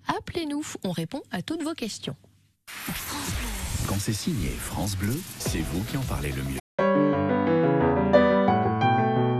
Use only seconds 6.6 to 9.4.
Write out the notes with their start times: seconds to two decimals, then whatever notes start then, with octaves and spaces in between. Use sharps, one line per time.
6.79 G3 C#5
6.95 D3
7.13 G2
7.29 B3
7.47 E3
7.63 C#3
7.80 E2
7.96 G3
8.13 B3 D5
8.30 G3
8.48 A2 F#5
8.65 A2
8.81 B2 G5
8.98 A3
9.16 B2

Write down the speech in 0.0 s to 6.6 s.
Appelez-nous, on répond à toutes vos questions. Quand c'est signé France Bleu, c'est vous qui en parlez le mieux.